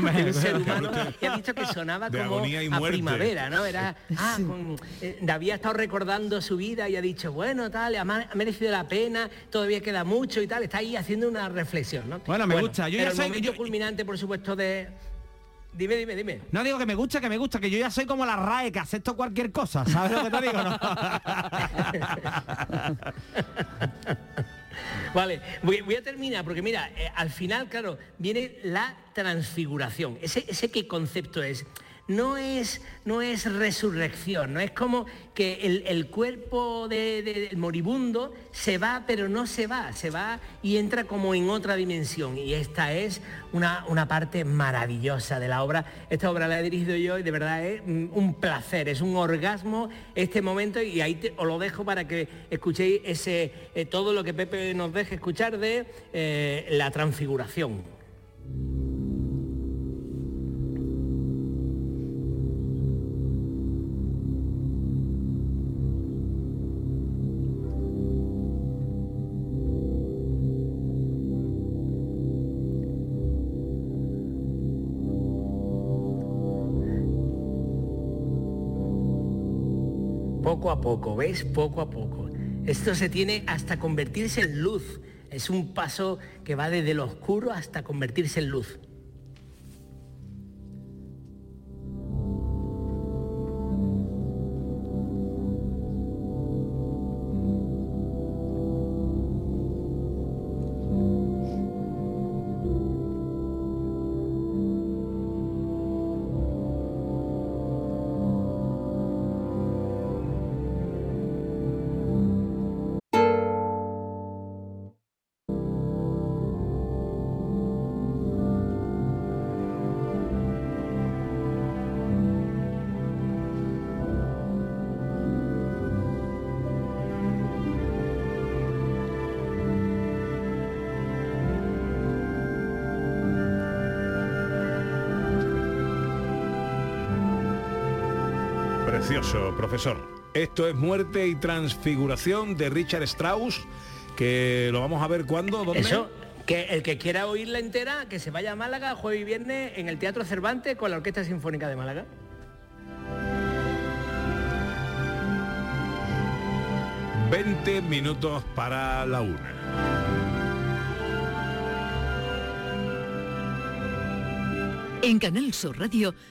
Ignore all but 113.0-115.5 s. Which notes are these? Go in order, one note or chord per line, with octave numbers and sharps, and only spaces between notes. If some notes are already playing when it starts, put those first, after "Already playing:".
G2 A#3 A4 A5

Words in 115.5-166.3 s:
Profesor. Esto es Muerte y Transfiguración de Richard Strauss, que lo vamos a ver cuándo, dónde. Eso, que el que quiera oírla entera, que se vaya a Málaga jueves y viernes en el Teatro Cervantes con la Orquesta Sinfónica de Málaga. ...20 minutos para la una. En Canal Sur Radio,